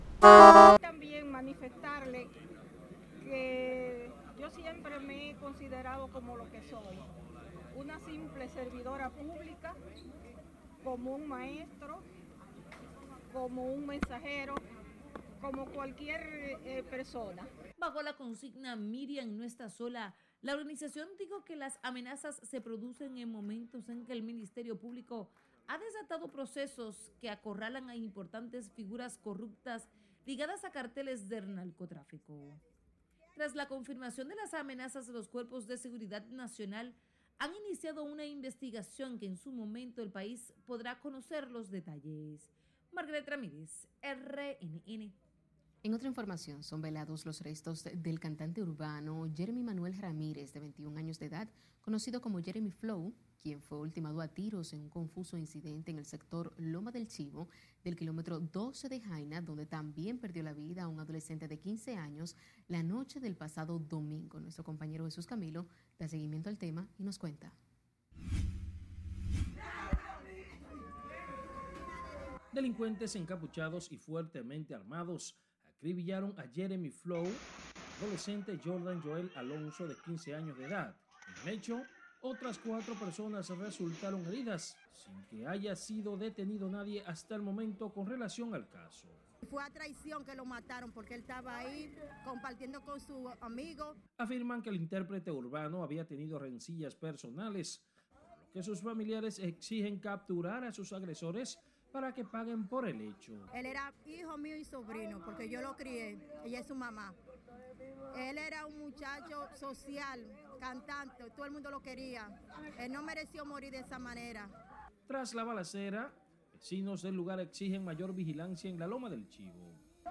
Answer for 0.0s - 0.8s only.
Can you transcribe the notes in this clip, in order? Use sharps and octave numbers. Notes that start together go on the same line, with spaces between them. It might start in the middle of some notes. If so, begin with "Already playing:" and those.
G#3 F#4 G#4
E4 G4
G#3 G4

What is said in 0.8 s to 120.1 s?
también manifestarle que yo siempre me he considerado como lo que soy, una simple servidora pública, como un maestro, como un mensajero, como cualquier eh, persona. Bajo la consigna Miriam no está sola, la organización dijo que las amenazas se producen en momentos en que el Ministerio Público ha desatado procesos que acorralan a importantes figuras corruptas ligadas a carteles del narcotráfico. Tras la confirmación de las amenazas los cuerpos de seguridad nacional, han iniciado una investigación que en su momento el país podrá conocer los detalles. Margaret Ramírez, RNN. En otra información, son velados los restos del cantante urbano Jeremy Manuel Ramírez, de 21 años de edad, conocido como Jeremy Flow, quien fue ultimado a tiros en un confuso incidente en el sector Loma del Chivo, del kilómetro 12 de Jaina, donde también perdió la vida un adolescente de 15 años la noche del pasado domingo. Nuestro compañero Jesús Camilo da seguimiento al tema y nos cuenta. Delincuentes encapuchados y fuertemente armados acribillaron a Jeremy Flow, adolescente Jordan Joel Alonso de 15 años de edad. En el hecho, otras cuatro personas resultaron heridas, sin que haya sido detenido nadie hasta el momento con relación al caso. Fue a traición que lo mataron porque él estaba ahí compartiendo con su amigo. Afirman que el intérprete urbano había tenido rencillas personales, por lo que sus familiares exigen capturar a sus agresores para que paguen por el hecho. Él era hijo mío y sobrino, porque yo lo crié, ella es su mamá. Él era un muchacho social, cantante, todo el mundo lo quería. Él no mereció morir de esa manera. Tras la balacera, vecinos del lugar exigen mayor vigilancia en la Loma del Chivo.